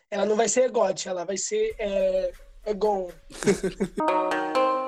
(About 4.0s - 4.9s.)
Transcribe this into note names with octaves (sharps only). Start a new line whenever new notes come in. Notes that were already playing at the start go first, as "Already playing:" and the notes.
Already playing: D#4
F#3
D#3
C4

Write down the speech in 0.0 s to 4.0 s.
Ela não vai ser EGOT, ela vai ser é, Egon.